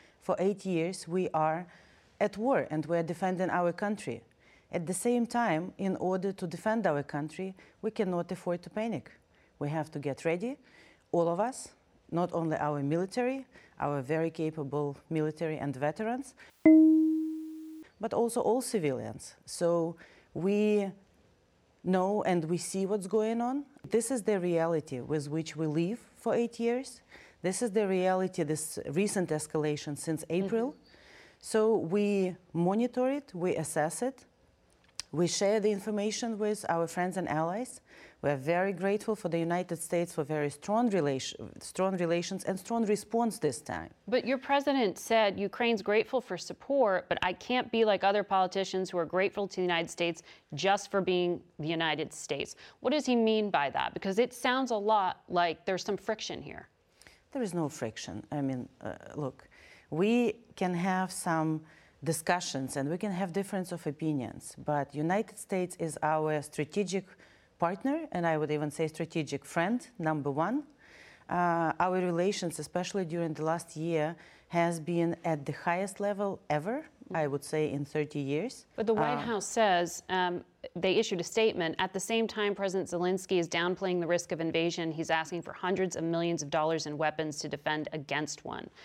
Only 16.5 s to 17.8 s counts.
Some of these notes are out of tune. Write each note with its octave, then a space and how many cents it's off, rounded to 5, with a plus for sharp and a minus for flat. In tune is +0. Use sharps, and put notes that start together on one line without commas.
D#4 +25